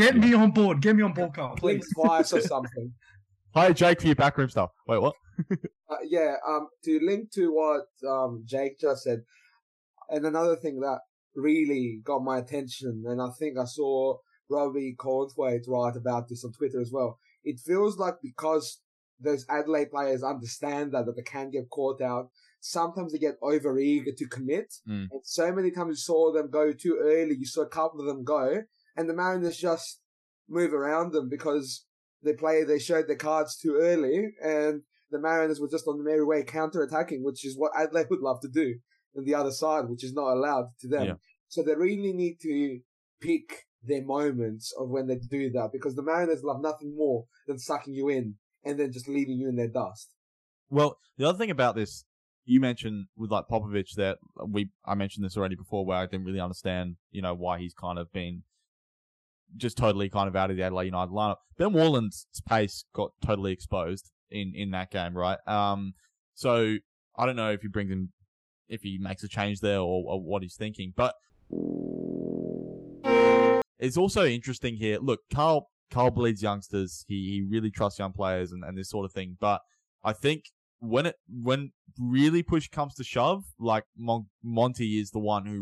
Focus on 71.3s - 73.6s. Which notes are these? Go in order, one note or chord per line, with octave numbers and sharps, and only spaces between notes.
E1
A#2 C4 A#4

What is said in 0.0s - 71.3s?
Get me on board. Get me on board, Carl, Blink please. twice or something. Hi, Jake, for your backroom stuff. Wait, what? Uh, yeah, um, to link to what um, Jake just said, And another thing that really got my attention, and I think I saw Robbie Cornthwaite write about this on Twitter as well. It feels like because those Adelaide players understand that, that they can get caught out, sometimes they get over eager to commit. Mm. And so many times you saw them go too early, you saw a couple of them go, and the Mariners just move around them because they play, they showed their cards too early, and the Mariners were just on the merry way counter-attacking, which is what Adelaide would love to do, and the other side, which is not allowed to them. Yeah. So they really need to pick their moments of when they do that, because the Mariners love nothing more than sucking you in and then just leaving you in their dust. Well, the other thing about this, you mentioned with like Popovich that we, I mentioned this already before where I didn't really understand, you know, why he's kind of been just totally kind of out of the Adelaide United lineup. Ben Warland's pace got totally exposed in, in that game, right? Um, so I don't know if he brings him, if he makes a change there or, or what he's thinking, but